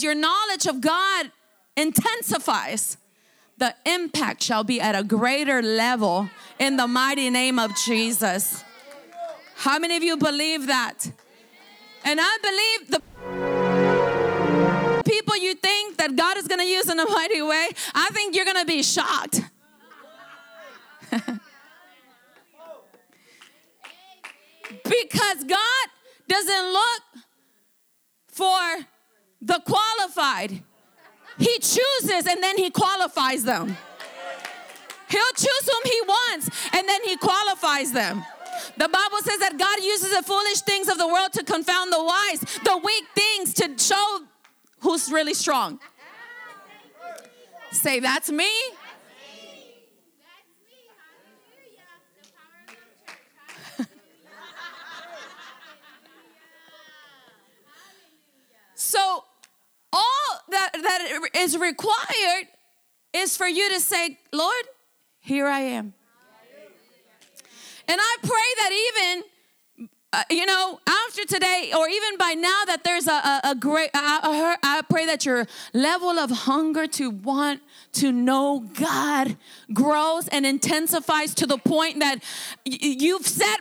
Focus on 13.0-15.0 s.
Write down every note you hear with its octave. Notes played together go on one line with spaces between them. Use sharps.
F#2 C#3 F#3 B4
A#4
G2 D3 F3 A#4
A#4
F2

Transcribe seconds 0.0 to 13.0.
your knowledge of God intensifies, the impact shall be at a greater level in the mighty name of Jesus. How many of you believe that? And I believe the